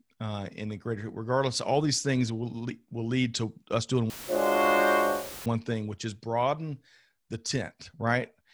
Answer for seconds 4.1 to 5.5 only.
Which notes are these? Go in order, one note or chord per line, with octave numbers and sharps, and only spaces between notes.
G#3 D4 F4 F#4 C5 C#5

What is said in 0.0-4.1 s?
uh, in the greater regardless all these things will le- will lead to us doing